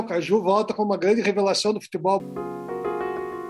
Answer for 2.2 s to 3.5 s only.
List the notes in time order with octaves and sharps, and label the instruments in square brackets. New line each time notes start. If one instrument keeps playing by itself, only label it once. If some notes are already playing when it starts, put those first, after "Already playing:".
Already playing: [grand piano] C#3 F#3 B3
F4 G#4
F#4 A#4
F4 G#4
F#4
F#4
F4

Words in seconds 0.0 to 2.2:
o Caju volta com uma grande revelação do futebol